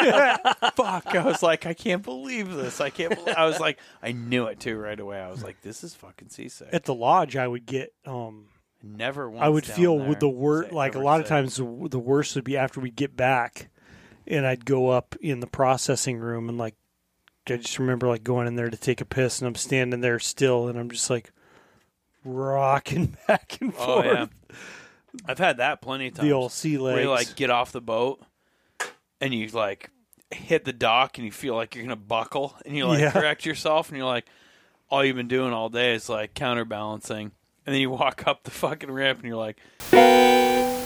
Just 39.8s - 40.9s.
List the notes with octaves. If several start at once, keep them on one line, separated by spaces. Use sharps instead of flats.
B3 F#4 A#4 F5 G5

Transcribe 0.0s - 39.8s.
fuck! I was like, I can't believe this. I can't. Believe-. I was like, I knew it too right away. I was like, this is fucking seasick. At the lodge, I would get um Never. Once I would feel with the worst. Like a lot of times, the, the worst would be after we get back, and I'd go up in the processing room and like I just remember like going in there to take a piss, and I'm standing there still, and I'm just like rocking back and Oh forth. yeah, I've had that plenty of times. the old sea legs. where you like get off the boat and you like hit the dock and you feel like you're gonna buckle and you like Yeah. correct yourself and you're like all you've been doing all day is like counterbalancing and then you walk up the fucking ramp and you're like